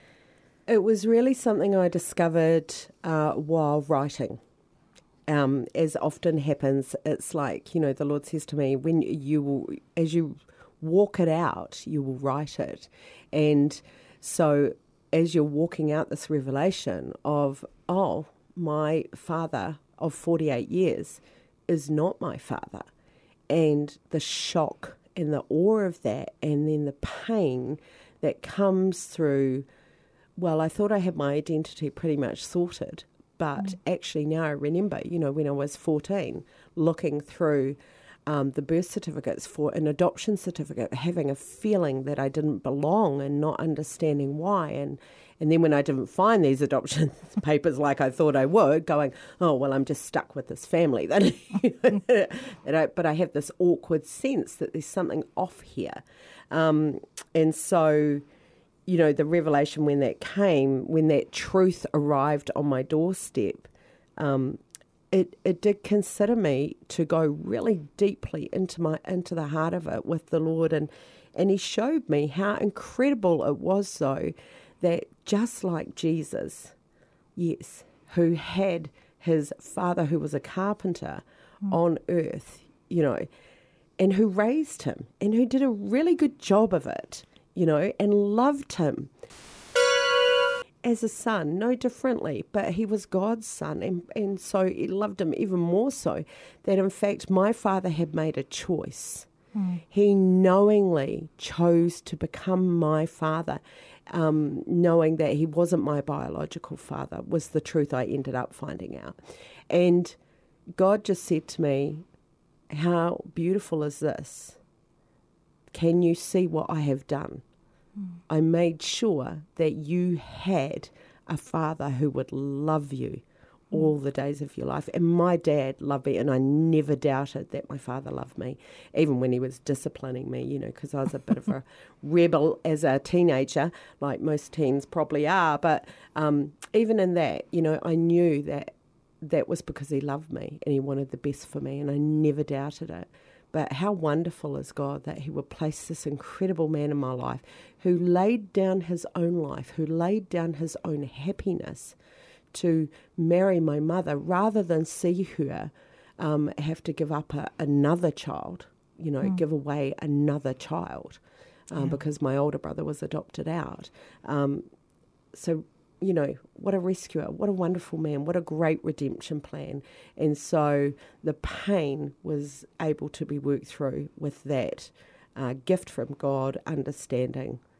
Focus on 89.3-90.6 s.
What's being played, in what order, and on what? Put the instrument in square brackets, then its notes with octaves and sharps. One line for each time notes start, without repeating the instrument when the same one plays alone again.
[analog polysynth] B4 C#5 F6 F#6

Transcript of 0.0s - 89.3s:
It was really something I discovered uh, while writing. Um, as often happens, it's like, you know, the Lord says to me, when you will, as you walk it out, you will write it. And so as you're walking out this revelation of, oh, my father of 48 years is not my father, and the shock and the awe of that, and then the pain that comes through. Well, I thought I had my identity pretty much sorted, but mm. actually now I remember, you know, when I was 14, looking through um, the birth certificates for an adoption certificate, having a feeling that I didn't belong and not understanding why. And, and then when I didn't find these adoption papers like I thought I would, going, oh, well, I'm just stuck with this family. that but I have this awkward sense that there's something off here. Um, and so, you know, the revelation when that came, when that truth arrived on my doorstep, um, it, it did consider me to go really deeply into my into the heart of it with the Lord and and he showed me how incredible it was though that just like Jesus, yes, who had his father who was a carpenter mm. on earth, you know, and who raised him and who did a really good job of it, you know, and loved him